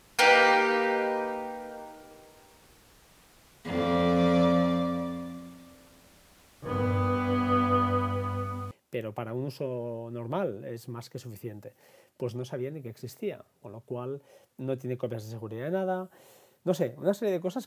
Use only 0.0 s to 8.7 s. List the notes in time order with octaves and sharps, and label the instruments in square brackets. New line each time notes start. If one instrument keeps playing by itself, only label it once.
[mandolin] A#3 D#4 G4 B4
[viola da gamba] F2 D5
[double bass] G2 B3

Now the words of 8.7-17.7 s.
pero para un uso normal es más que suficiente. Pues no sabía ni que existía, con lo cual no tiene copias de seguridad de nada. No sé, una serie de cosas